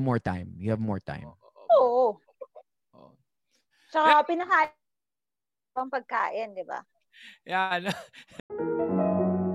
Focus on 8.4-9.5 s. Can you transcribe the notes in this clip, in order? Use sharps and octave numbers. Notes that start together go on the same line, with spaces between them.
G#4
E3 A#4
E5
F#2
D#5
F#2 F#4